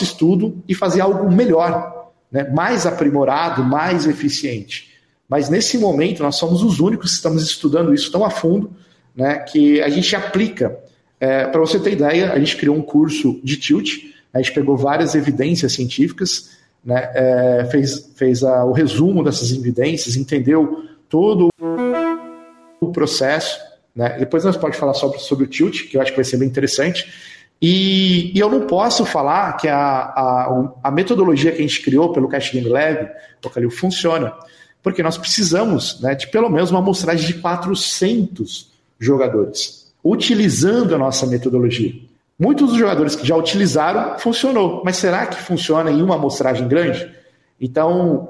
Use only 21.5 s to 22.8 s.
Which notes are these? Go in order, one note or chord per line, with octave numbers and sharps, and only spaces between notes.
E3
B3
E4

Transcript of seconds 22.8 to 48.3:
o processo. Né? Depois nós podemos falar sobre, sobre o tilt, que eu acho que vai ser bem interessante. E, e eu não posso falar que a, a, a, metodologia que a gente criou pelo Cash Game Lab, o Calil, funciona, porque nós precisamos né, de pelo menos uma amostragem de 400 jogadores, utilizando a nossa metodologia. Muitos dos jogadores que já utilizaram funcionou, mas será que funciona em uma amostragem grande? Então,